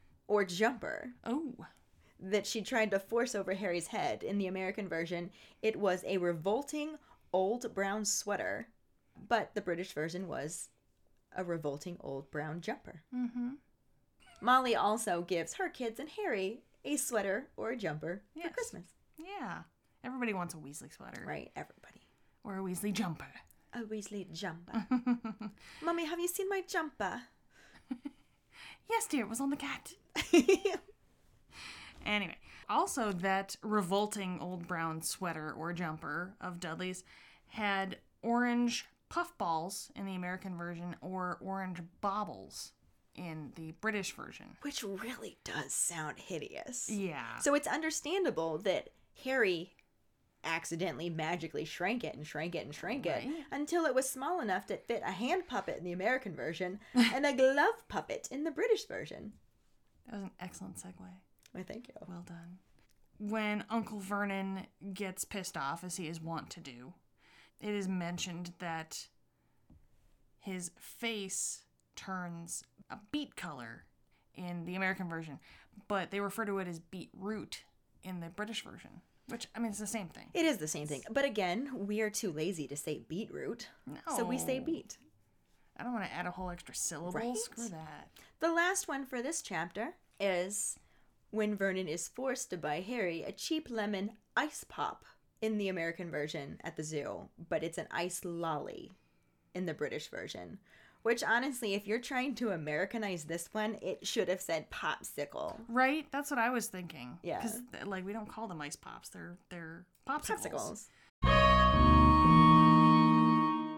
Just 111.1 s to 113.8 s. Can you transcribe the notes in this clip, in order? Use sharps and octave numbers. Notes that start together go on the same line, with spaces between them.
B1 C#5 D#5
D2 B2 D#4 C#6
E3 A#3